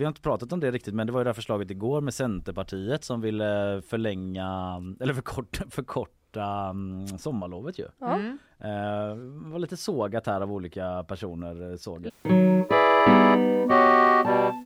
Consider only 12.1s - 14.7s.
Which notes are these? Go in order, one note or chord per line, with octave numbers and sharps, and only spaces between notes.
D#3 F#3
E4 G#4 B4 D5
G3 B3 D#4
F#4 G4 C#5 D#5
B2 G3 A5